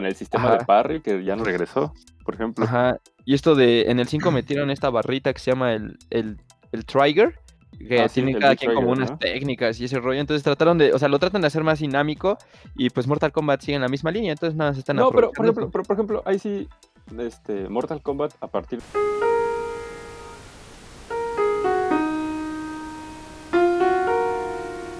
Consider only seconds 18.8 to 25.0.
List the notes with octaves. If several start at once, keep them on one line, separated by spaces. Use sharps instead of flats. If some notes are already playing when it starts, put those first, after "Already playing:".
G#4
A#4
A#4
G#4
F#4
D#4
F4
F#4
A#4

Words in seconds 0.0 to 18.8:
el sistema de parry que ya no regresó, por ejemplo. Ajá. Y esto de en el 5 metieron esta barrita que se llama el el, el trigger que ah, tiene cada quien como unas técnicas y ese rollo. Entonces trataron de, o sea, lo tratan de hacer más dinámico y pues Mortal Kombat sigue en la misma línea, entonces nada, se están No, pero por ejemplo, por ejemplo, ahí sí este, Mortal Kombat a partir